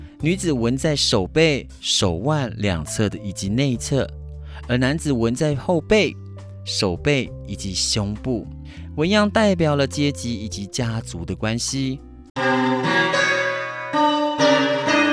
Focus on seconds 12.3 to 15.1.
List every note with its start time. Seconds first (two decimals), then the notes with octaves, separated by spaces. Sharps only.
12.36 B2
12.83 E3 F#3 A#3
13.13 B2 B3 C#5
13.93 D4
14.38 C3 A#4 D5
14.86 G#2 D4 D#5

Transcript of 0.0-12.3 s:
女子纹在手背、手腕两侧的以及内侧，而男子纹在后背、手背以及胸部。纹样代表了阶级以及家族的关系。